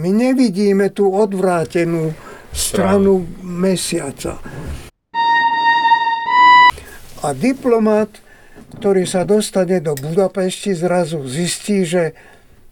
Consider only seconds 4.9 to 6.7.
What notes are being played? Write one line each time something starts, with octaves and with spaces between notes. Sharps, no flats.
A#5
A#5
B5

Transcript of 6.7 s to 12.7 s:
A diplomat, ktorý sa dostane do Budapešti, zrazu zistí, že